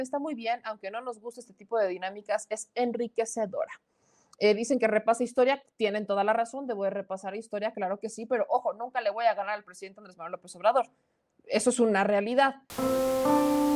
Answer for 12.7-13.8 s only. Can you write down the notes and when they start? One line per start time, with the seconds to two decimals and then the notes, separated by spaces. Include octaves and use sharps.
12.78 C4
13.25 D4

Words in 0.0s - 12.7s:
está muy bien, aunque no nos guste este tipo de dinámicas, es enriquecedora. Eh, dicen que repasa historia, tienen toda la razón, debo de repasar historia, claro que sí, pero ojo, nunca le voy a ganar al presidente Andrés Manuel López Obrador. Eso es una realidad.